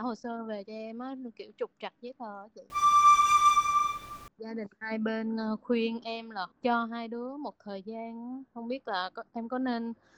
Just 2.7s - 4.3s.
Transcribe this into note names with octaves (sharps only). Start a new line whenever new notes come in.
D6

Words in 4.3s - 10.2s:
Gia đình hai bên khuyên em là cho hai đứa một thời gian không biết là có, em có nên